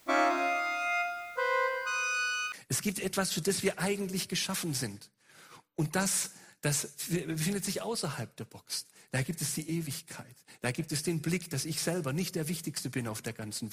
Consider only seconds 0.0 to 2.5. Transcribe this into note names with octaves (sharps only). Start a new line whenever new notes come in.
C#4 D#4 F4 E5 C#6 D6
F5 D#6
B4 C5
D#6 F#6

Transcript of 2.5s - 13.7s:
Es gibt etwas, für das wir eigentlich geschaffen sind. Und das, das befindet sich außerhalb der Box. Da gibt es die Ewigkeit. Da gibt es den Blick, dass ich selber nicht der Wichtigste bin auf der ganzen